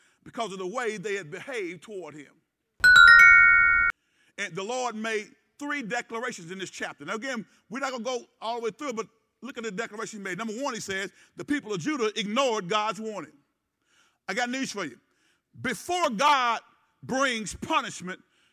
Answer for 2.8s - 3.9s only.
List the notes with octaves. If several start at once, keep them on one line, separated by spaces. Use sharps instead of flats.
F#6
F6
A#6
C#7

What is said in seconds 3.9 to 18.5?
And the Lord made three declarations in this chapter. Now, again, we're not going to go all the way through, but look at the declaration he made. Number one, he says, the people of Judah ignored God's warning. I got news for you. Before God brings punishment,